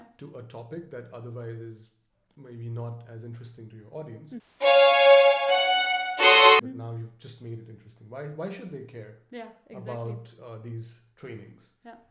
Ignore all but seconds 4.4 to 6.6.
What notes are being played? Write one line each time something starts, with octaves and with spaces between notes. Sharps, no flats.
C#5 F5 G#5
F#5
F#4 A4 C#5 C6 D#6 E6